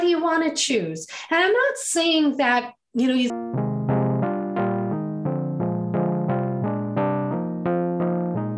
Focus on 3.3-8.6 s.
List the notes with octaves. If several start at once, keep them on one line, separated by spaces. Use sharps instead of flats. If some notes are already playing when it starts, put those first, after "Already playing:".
Already playing: A#3 F4
C3 D#3 G#3
C3 F3 G#3
G3 D4 F4
A#2 G3 A#3 F4
D#3 G#3 D#4
D3 F3 C4
A#2 F3 G#3
D3 F3 G#3
C3 G3 C4 F4
A#2 G#3 D4
C3 G3 D4
F3 A#3 D#4
F3 C4 F4
F3 A#3 D#4
A#2 G#3 D#4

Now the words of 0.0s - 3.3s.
do you want to choose? And I'm not saying that you know you